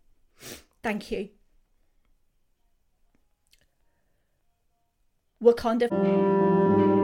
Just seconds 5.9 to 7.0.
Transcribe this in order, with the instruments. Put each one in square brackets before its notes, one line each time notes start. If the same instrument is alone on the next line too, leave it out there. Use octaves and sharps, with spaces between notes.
[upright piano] F3 [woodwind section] G3
[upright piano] F3
F3
G#2